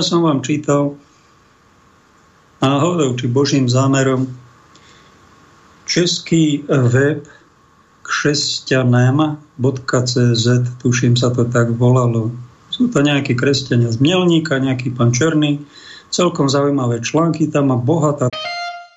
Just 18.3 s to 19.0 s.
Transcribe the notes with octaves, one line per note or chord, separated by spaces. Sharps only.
D#5
F5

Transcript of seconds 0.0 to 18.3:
som vám čítal náhodou či božím zámerom český web křesťanem.cz, tuším sa to tak volalo. Sú to nejakí kresťania z Mielníka, nejaký pán Černý, celkom zaujímavé články, tam má bohatá